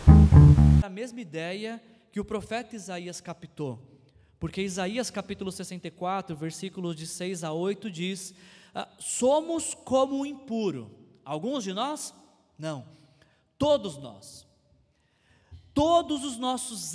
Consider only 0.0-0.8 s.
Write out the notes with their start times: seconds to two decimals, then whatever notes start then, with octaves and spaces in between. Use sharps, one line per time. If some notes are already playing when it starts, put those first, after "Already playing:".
0.07 D#2 D#3 G#3
0.32 F1 D2 D3
0.58 D2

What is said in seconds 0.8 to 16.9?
a mesma ideia que o profeta Isaías captou. Porque Isaías capítulo 64, versículos de 6 a 8 diz: ah, Somos como o impuro. Alguns de nós? Não. Todos nós. Todos os nossos